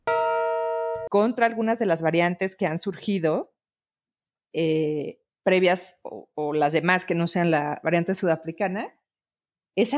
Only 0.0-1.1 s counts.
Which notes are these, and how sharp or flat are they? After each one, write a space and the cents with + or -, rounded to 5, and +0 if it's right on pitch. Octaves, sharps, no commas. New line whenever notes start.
A#4 +0 E5 -30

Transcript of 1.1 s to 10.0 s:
contra algunas de las variantes que han surgido, eh, previas o, las demás que no sean la variante sudafricana, esa